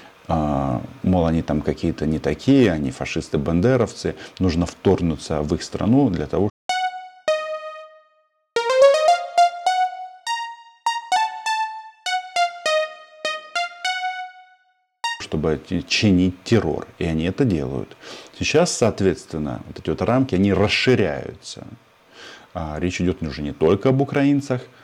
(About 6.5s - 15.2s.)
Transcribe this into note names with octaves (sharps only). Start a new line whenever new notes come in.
F#5
D#5
A#4
C5
C#5
D#5
F5
F5
F#5
A#5
A#5
F#5
A5
A5
F#5
F5
D#5
D#5
F5
F#5
A#5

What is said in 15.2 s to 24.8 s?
чтобы чинить террор. И они это делают. Сейчас, соответственно, вот эти вот рамки, они расширяются. А, речь идет уже не только об украинцах,